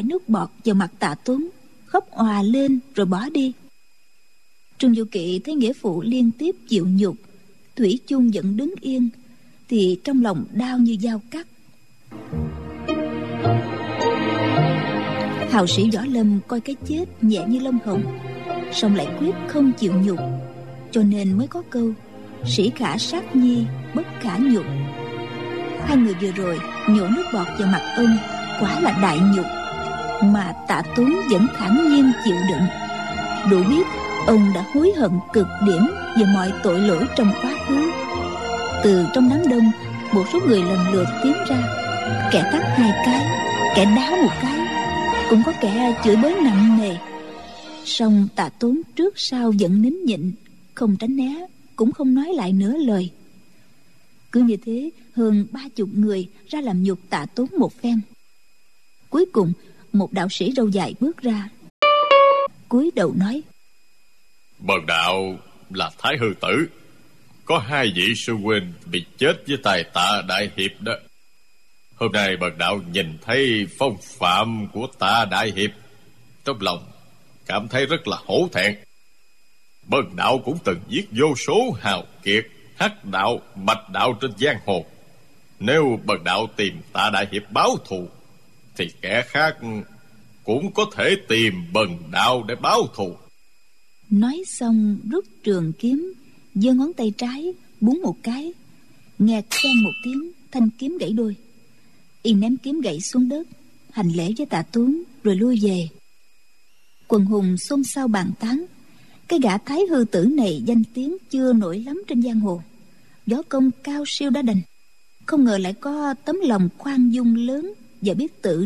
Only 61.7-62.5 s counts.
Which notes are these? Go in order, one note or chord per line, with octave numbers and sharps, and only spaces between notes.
D5
C#5